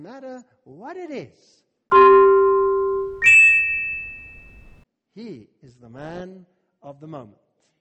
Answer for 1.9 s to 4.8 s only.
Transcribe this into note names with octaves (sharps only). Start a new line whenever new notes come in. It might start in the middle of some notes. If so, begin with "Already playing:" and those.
G4 C6 F6
A#6 D7 E7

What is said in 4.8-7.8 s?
He is the man of the moment.